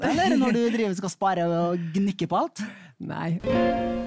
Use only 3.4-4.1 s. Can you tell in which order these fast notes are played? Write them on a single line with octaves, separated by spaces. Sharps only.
A3 C5 A#3 C#4 F4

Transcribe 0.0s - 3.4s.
det, eller når du driver skal spare og gnikke på alt? Nei,